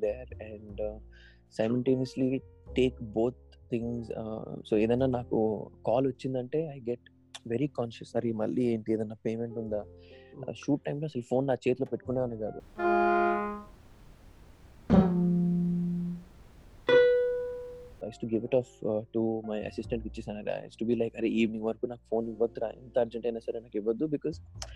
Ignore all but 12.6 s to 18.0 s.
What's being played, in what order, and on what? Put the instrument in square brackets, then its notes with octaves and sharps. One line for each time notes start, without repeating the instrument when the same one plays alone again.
[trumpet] G#3 [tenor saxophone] F4
[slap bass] F3 F#3 G#3 A#3
[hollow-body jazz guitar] B4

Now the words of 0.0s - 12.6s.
there and uh, simultaneously take both things uh, so ఏదైనా నాకు call వచ్చిందంటే I get very conscious అరే మళ్ళీ ఏంటి? ఏదైనా payment ఉందా? Shoot టైంలో అసలు ఫోన్ నా చేతిలో పెట్టుకునేవాని కాదు.